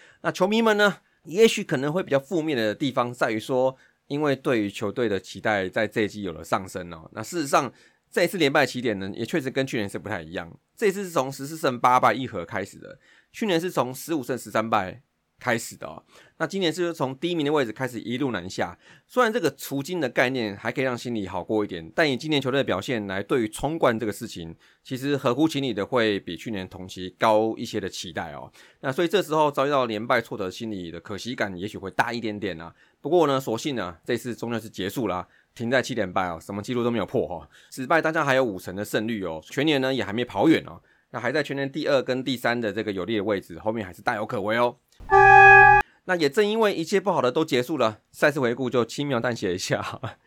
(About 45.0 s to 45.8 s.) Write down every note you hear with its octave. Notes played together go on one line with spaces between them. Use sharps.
E1 G4 G#5